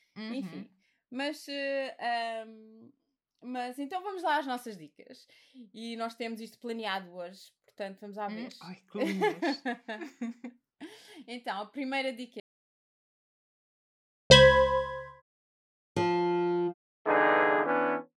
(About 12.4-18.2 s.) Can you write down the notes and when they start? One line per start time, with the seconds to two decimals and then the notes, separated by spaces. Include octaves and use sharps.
14.30 C#2 C5 B5 G#6
15.96 F3
17.07 E2 G2 D3 D#4 G#4
17.65 E3 B3 C#4 D4